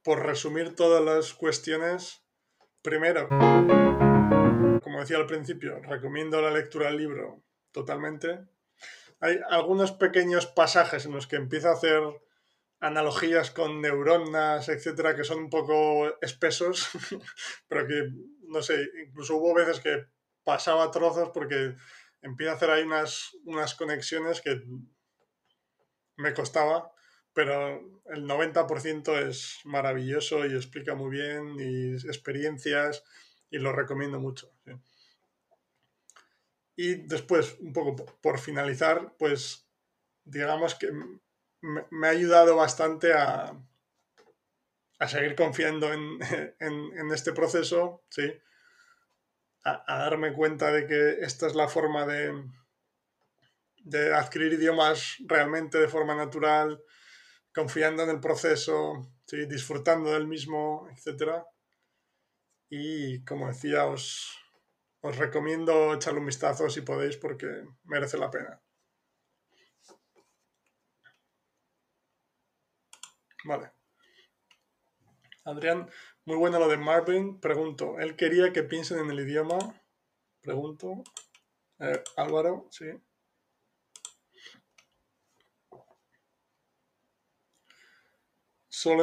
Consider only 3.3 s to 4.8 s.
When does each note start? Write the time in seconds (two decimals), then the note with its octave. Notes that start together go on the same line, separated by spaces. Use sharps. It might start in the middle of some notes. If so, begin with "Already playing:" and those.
Already playing: C#3
3.40 A#3 F4 G#4
3.54 F3
3.69 G#3 C#4 G#4 C#5
3.85 C#2
4.00 C#3 G#3 F4
4.14 G#2
4.30 D#3 C#4 A#4 C#5
4.44 A#2
4.59 F3 C#4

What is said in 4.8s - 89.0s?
como decía al principio, recomiendo la lectura del libro totalmente. Hay algunos pequeños pasajes en los que empieza a hacer analogías con neuronas, etcétera, que son un poco espesos, pero que, no sé, incluso hubo veces que pasaba trozos porque empieza a hacer ahí unas, unas conexiones que me costaba, pero el 90% es maravilloso y explica muy bien y experiencias y lo recomiendo mucho. Y después, un poco por finalizar, pues digamos que me, ha ayudado bastante a, a seguir confiando en, este proceso, ¿sí? A, darme cuenta de que esta es la forma de, de adquirir idiomas realmente de forma natural, confiando en el proceso, ¿sí? disfrutando del mismo, etcétera. Y como decía, os, recomiendo echarle un vistazo si podéis porque merece la pena. Vale. Adrián, muy bueno lo de Marvin. Pregunto, ¿él quería que piensen en el idioma? Pregunto. Eh, Álvaro, sí. Solo